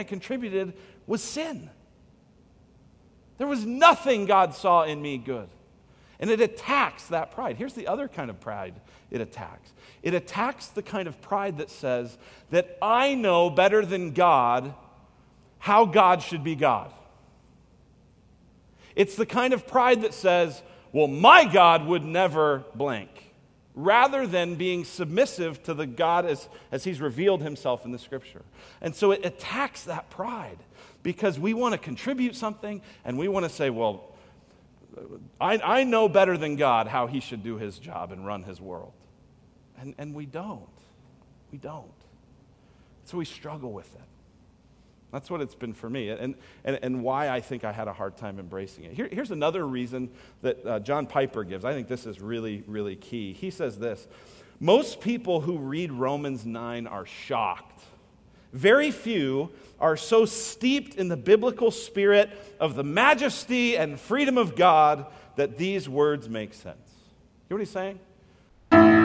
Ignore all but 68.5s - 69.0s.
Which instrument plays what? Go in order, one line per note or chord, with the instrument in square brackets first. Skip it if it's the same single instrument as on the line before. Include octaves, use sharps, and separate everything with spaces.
[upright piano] A1 E4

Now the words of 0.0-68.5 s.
contributed was sin. There was nothing God saw in me good. And it attacks that pride. Here's the other kind of pride it attacks it attacks the kind of pride that says that I know better than God how God should be God. It's the kind of pride that says, well, my God would never blank, rather than being submissive to the God as, as he's revealed himself in the scripture. And so it attacks that pride because we want to contribute something and we want to say, well, I, I know better than God how he should do his job and run his world. And, and we don't. We don't. So we struggle with it. That's what it's been for me, and, and, and why I think I had a hard time embracing it. Here, here's another reason that uh, John Piper gives. I think this is really, really key. He says this Most people who read Romans 9 are shocked. Very few are so steeped in the biblical spirit of the majesty and freedom of God that these words make sense. You know what he's saying?